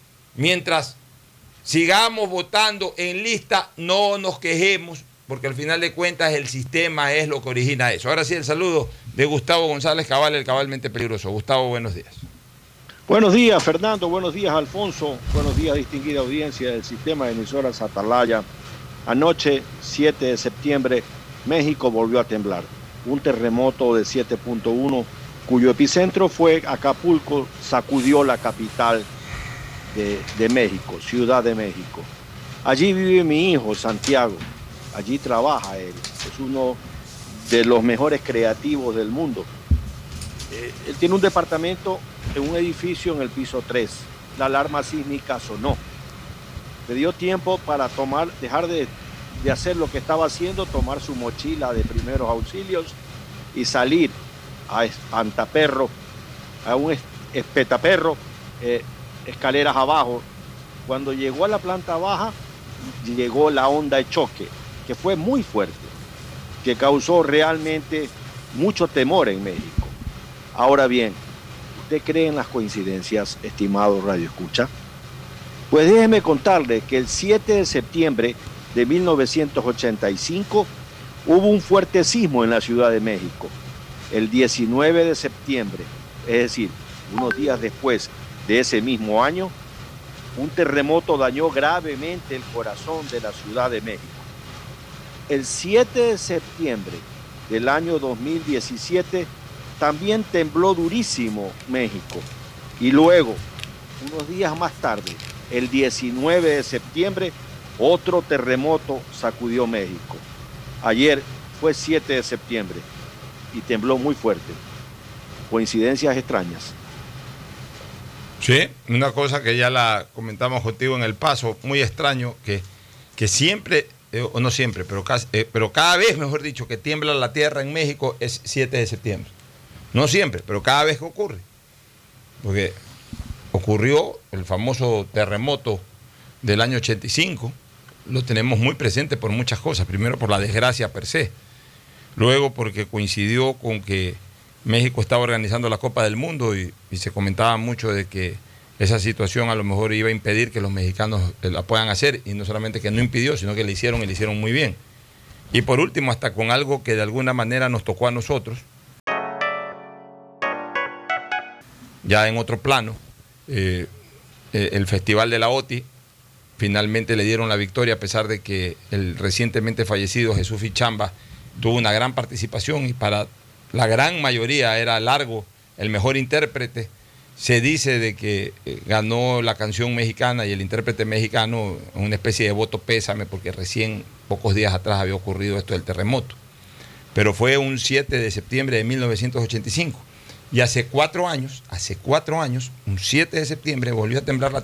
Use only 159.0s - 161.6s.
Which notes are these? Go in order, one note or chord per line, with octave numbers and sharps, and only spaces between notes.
C#3 F#3 A3 C#5 D#5
D5 E5
A#2 G3 B3 D4 F4 C#5 D#5
B4 C#5
E5 F#5
F#5 G#5